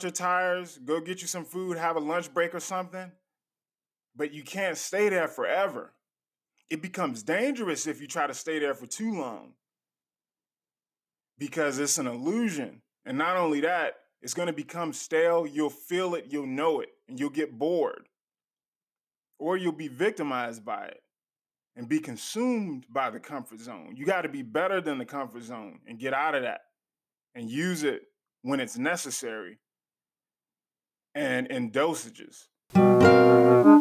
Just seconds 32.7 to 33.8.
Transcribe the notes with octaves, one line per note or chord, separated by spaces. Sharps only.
B2 G3
C4 A#4 F5
G#3 D4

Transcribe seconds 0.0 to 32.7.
your tires, go get you some food, have a lunch break or something. But you can't stay there forever. It becomes dangerous if you try to stay there for too long because it's an illusion. And not only that, it's going to become stale. You'll feel it, you'll know it, and you'll get bored or you'll be victimized by it and be consumed by the comfort zone. You got to be better than the comfort zone and get out of that and use it when it's necessary and in dosages,